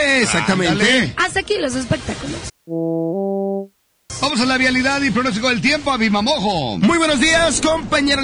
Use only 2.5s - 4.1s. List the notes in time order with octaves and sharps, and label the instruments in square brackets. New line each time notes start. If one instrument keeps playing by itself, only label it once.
[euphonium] E3
G3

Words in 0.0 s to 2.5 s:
Exactamente. Hasta aquí los espectáculos.